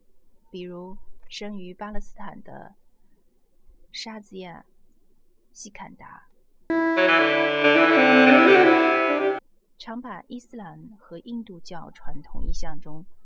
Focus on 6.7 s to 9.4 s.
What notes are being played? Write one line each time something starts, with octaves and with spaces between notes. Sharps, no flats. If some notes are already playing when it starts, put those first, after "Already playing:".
Already playing: E4
F#3
E3
D3
D3 D4
E3 E4
D3 E4
C4
C4
D3
C3 D4
E4
D3 G4
F#4
C3 E4
D4
G4